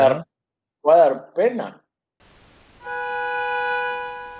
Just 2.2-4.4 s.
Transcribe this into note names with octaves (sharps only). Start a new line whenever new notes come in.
B4 G#5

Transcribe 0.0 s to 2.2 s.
dar, fue a dar pena?